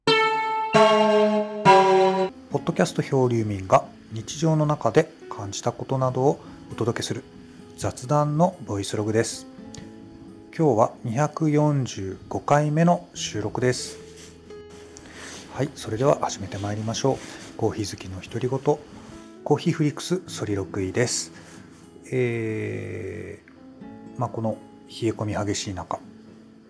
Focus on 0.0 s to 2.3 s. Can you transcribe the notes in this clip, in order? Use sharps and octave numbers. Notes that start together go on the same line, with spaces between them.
A4
G#3
F#3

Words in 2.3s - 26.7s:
ポッドキャスト漂流民が日常の中で感じたことなどをお届けする雑談のボイスログです。今日は245回目の収録です。はいそれでは始めてまいりましょう。コーヒー好きの独り言。コーヒーフリックスソリロクイです。えー、まあこの冷え込み激しい中